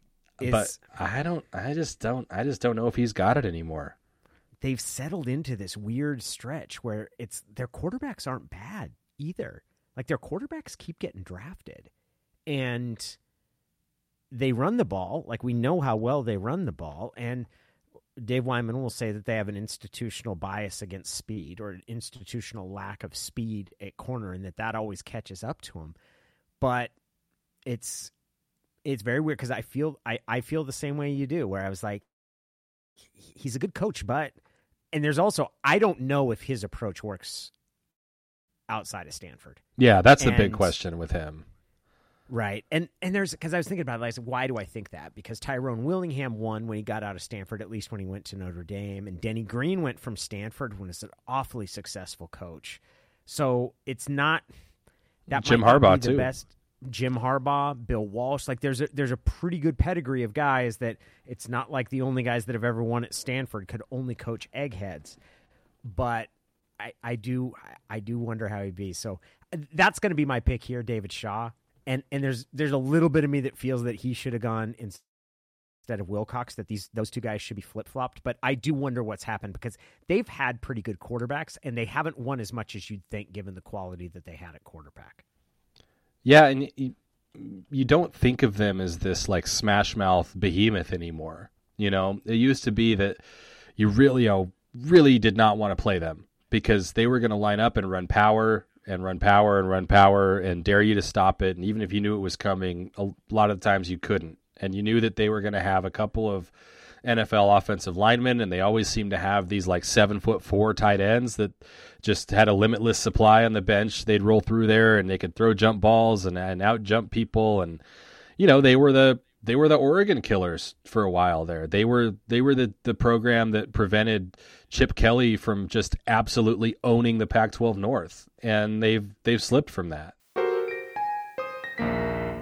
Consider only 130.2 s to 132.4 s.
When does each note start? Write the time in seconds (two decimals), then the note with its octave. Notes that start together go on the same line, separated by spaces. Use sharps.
130.36 F#4 G4 A4 A#4 C5
130.68 A#6 D7
130.96 G#5
131.38 C5 D#6
131.64 A#6
131.78 A#1 D#2 A#3 B6